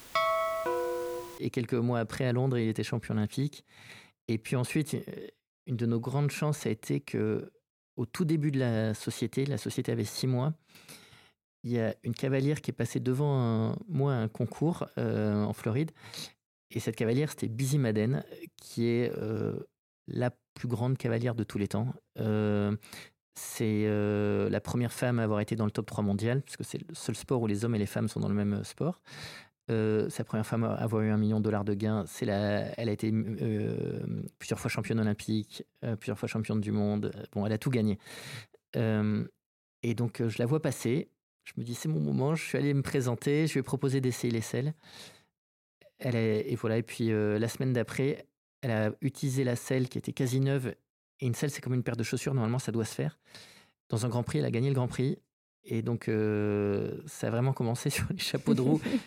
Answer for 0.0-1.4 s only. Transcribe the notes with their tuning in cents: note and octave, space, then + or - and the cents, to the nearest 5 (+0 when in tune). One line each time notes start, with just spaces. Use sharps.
E5 -15 C#6 +0
F4 +0 B4 +0